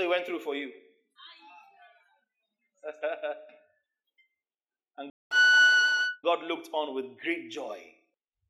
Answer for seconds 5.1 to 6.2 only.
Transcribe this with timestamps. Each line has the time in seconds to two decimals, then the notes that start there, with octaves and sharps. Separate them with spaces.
5.33 F#6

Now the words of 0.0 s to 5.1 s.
he went through for you. and